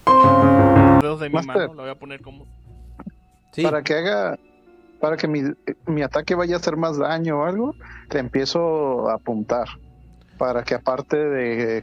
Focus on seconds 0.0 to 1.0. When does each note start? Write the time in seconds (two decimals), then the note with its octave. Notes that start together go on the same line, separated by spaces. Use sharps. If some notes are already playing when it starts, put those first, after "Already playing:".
0.07 C4 C6
0.24 C#3
0.42 C#3
0.59 C#2
0.76 C#2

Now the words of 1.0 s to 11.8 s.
dedos de mi Master. mano lo voy a poner como... Sí, Para que haga. Para que mi, mi ataque vaya a hacer más daño o algo, te empiezo a apuntar. Para que aparte de